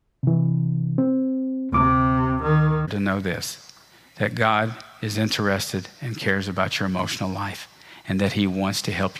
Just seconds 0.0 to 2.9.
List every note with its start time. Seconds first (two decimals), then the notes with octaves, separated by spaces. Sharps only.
0.23 C3 E3
0.98 C4
1.72 D2 C3 D6
2.42 D#3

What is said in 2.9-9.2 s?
to know this that God is interested and cares about your emotional life and that He wants to help